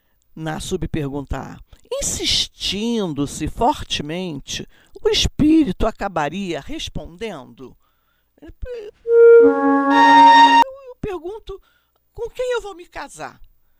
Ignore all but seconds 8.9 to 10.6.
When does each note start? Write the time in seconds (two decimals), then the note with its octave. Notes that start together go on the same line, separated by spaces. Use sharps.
9.06 A#4
9.42 C#4
9.93 A#5
10.31 A#5